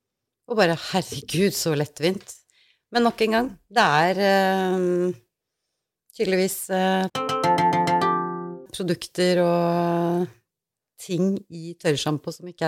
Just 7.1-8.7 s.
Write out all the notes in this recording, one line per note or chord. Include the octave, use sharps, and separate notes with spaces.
C4
C4
F3
F3
F3
F3
G4